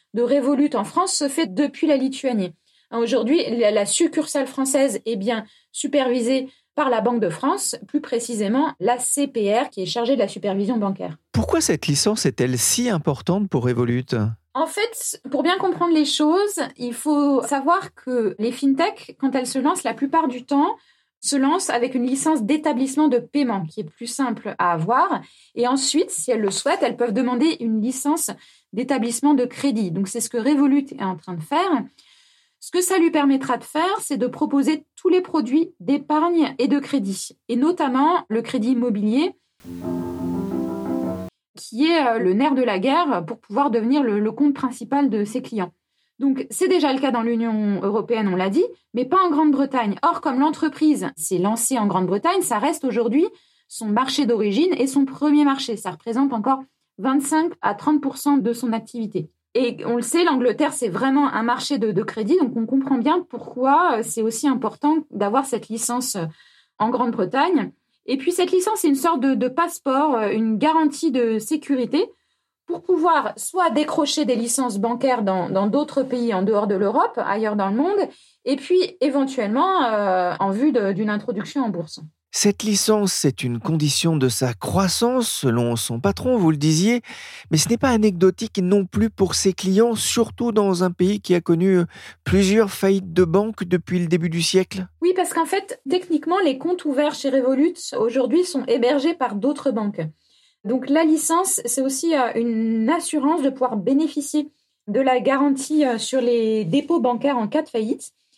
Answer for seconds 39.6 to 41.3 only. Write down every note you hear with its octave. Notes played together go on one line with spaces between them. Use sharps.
F2
C3 F3 G#3
F2
C3 F3 G#3
G3
C4 E4
G3
C4 E4
F#2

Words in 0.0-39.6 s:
de Revolut en France se fait depuis la Lituanie. Aujourd'hui, la succursale française est bien supervisée par la Banque de France, plus précisément la CPR qui est chargée de la supervision bancaire. Pourquoi cette licence est-elle si importante pour Revolut? En fait, pour bien comprendre les choses, il faut savoir que les fintech, quand elles se lancent, la plupart du temps, se lancent avec une licence d'établissement de paiement qui est plus simple à avoir. Et ensuite, si elles le souhaitent, elles peuvent demander une licence d'établissement de crédit. Donc, c'est ce que Revolut est en train de faire. Ce que ça lui permettra de faire, c'est de proposer tous les produits d'épargne et de crédit, et notamment le crédit immobilier,